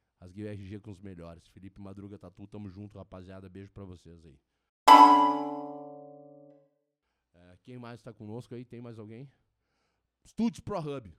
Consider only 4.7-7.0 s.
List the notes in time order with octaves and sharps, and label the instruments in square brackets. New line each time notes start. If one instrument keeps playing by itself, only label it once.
[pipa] D3 C#4 B5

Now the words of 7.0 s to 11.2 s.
É, quem mais tá conosco aí? Tem mais alguém? Studios Pro Hub.